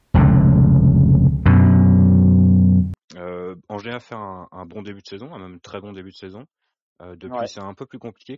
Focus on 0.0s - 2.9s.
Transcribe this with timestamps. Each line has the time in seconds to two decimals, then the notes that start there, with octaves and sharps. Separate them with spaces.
0.14 F1 C#2 A2 D3
1.46 F#2 B2 D3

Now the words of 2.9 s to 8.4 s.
Euh, Angers a fait un, un, bon début de saison, un même très bon début de saison. Euh, depuis, c'est un peu plus compliqué.